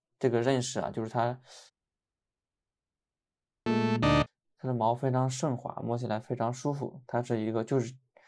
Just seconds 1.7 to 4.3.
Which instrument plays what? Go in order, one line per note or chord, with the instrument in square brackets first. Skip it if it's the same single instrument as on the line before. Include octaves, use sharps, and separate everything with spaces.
[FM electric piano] A#2 G#3 [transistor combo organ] A3
[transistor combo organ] D2 D4 D#4